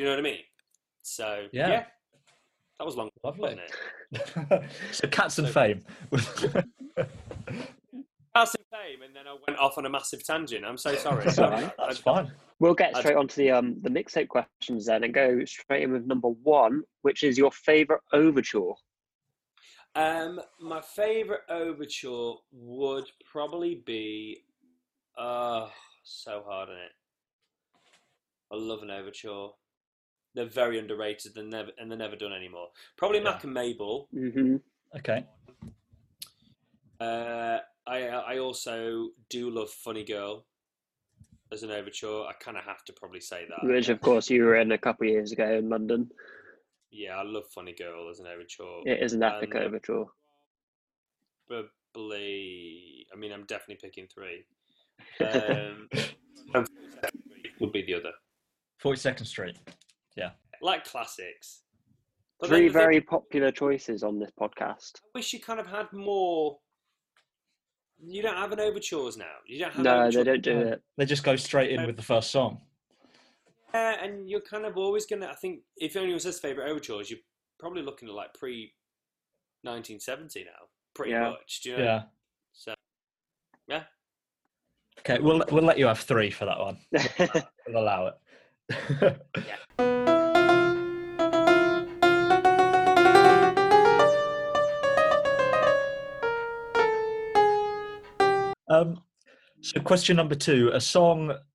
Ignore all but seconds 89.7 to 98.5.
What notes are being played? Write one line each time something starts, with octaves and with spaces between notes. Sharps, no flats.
B3
E4
F4
F4
E4
E4
F4
F4
F#4
F#4
F#4
F#4
F#4
F4
F#4
G4
F#4
G4
F#4
G4
G#4
A#4
D5
D5
C#5
D#5
D5
C#5
C5
D#5
D5
C#5
A#4
A#4
A4
G#4
G4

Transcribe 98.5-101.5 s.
Um, so, question number two: a song